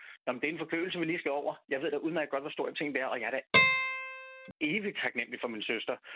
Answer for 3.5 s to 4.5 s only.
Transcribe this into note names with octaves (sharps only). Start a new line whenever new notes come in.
C5